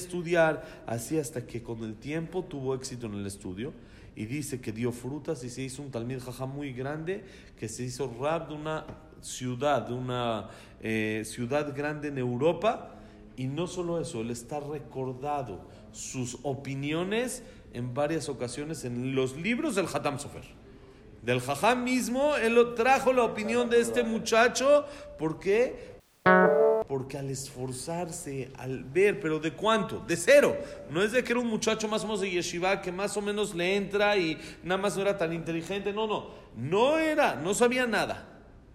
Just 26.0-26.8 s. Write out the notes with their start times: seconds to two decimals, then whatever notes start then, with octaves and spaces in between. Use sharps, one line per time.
26.25 F#3 G#3
26.42 D3
26.58 A3